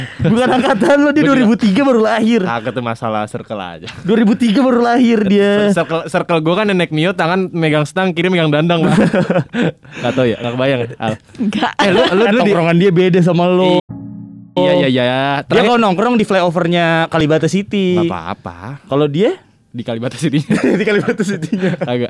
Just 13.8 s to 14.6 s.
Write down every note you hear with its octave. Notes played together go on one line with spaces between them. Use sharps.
A#2 F3 G#3 C#4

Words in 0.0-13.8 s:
Bukan angkatan lo dia Gua juga- 2003 baru lahir. Kagak tuh masalah circle aja. 2003 baru lahir dia. Circle, circle gue kan yang naik mio tangan megang stang kiri megang dandang gak tau ya, gak kebayang ya. Al. enggak Eh lu, lu dulu di tongkrongan dia beda sama lo.